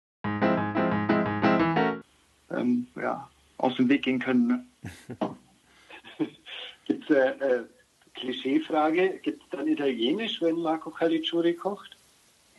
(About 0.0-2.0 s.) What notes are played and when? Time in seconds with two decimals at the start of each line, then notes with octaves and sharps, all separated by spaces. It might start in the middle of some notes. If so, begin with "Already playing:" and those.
0.24 G#2
0.41 F3 G#3 C4 E4
0.57 G#2
0.75 F3 G#3 C4 E4
0.91 G#2
1.09 F3 G#3 C4 E4
1.26 G#2
1.42 F3 G#3 C4 E4
1.59 E3
1.76 A3 C#4 F#4 A#4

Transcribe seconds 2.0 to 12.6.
ähm, ja, aus dem Weg gehen können. Ne? Gibt es äh, äh, Klischeefrage? Gibt es dann Italienisch, wenn Marco Caligiuri kocht?